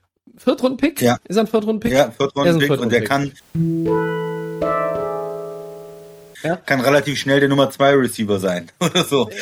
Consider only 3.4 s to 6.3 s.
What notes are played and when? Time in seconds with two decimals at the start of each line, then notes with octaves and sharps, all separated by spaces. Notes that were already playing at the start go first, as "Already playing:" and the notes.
3.55 E3
3.86 A4 B4
4.61 D#4 C5 D5 E5
4.95 G#4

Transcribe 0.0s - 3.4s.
Viertrunden-Pick? Ja. Ist er ein Viertrunden-Pick? Ja, Er Viertrunden-Pick und der kann.